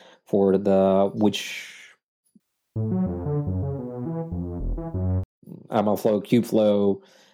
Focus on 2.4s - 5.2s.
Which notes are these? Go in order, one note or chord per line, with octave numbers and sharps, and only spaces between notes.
A2
F#3
F2
D3
F#2
C#3
B2
E3
F2
E1
E3
F#2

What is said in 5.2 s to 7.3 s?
MLflow, Kubeflow,